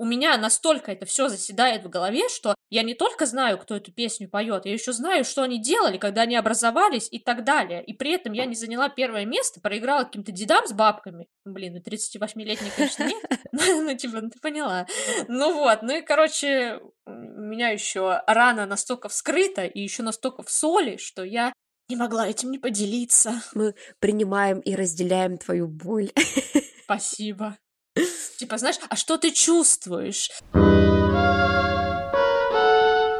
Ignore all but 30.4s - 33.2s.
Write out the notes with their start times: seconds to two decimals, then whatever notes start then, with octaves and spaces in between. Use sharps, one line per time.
30.55 E2 G2 B4 D#5
31.09 C#5 F5
32.14 A#4 B4 C#5
32.51 A4 F#5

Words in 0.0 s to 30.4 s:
меня настолько это все заседает в голове, что я не только знаю, кто эту песню поет, я еще знаю, что они делали, когда они образовались и так далее. И при этом я не заняла первое место, проиграла каким-то дедам с бабками. Блин, ну 38-летний, конечно, нет. Ну, типа, ну, поняла. Ну вот, ну и, короче, у меня еще рана настолько вскрыта и еще настолько в соли, что я не могла этим не поделиться. Мы принимаем и разделяем твою боль. Спасибо. Типа, знаешь, а что ты чувствуешь?